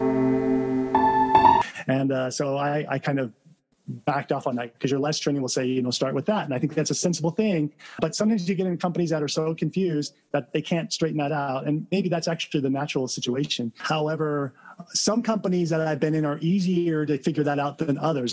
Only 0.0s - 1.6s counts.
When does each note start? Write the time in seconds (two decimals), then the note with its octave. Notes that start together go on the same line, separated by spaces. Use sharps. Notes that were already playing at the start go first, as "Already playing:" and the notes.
Already playing: C3 A3
0.95 A5
1.35 A5
1.45 A#5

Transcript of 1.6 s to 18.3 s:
And uh, so I, I kind of backed off on that because your LeSS training will say, you know, start with that. And I think that's a sensible thing. But sometimes you get in companies that are so confused that they can't straighten that out. And maybe that's actually the natural situation. However, some companies that I've been in are easier to figure that out than others.